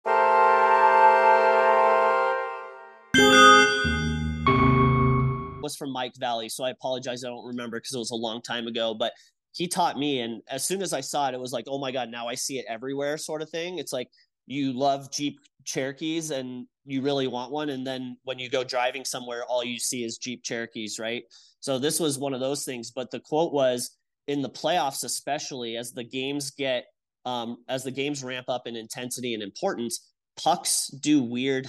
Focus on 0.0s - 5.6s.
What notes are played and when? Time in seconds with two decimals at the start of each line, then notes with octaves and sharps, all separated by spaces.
0.06 A3 G4 A#4 C5 A5
3.14 C4 G#4 G6 C7 G7
3.30 D#6 F#6 C7
3.84 D#2
4.47 G#1 D#2 C3 C#6